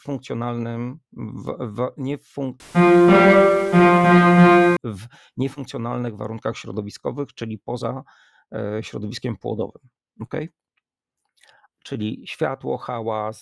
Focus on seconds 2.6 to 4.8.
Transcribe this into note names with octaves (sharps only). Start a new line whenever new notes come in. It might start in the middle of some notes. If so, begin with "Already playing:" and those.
F3
G3
F3
F3
F3